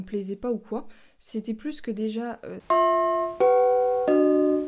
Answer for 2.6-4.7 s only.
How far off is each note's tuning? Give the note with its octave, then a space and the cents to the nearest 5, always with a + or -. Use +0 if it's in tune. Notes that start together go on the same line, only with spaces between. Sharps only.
F4 +0 E5 -10 C6 +35
G4 +0 B4 +15 F#5 +30
D4 +10 F#4 +0 D#5 -30